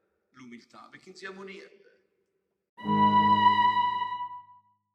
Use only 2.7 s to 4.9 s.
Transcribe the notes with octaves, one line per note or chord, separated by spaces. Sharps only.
G#2 D#3 G#3 B5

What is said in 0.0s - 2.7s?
l'umiltà, perché non siamo niente,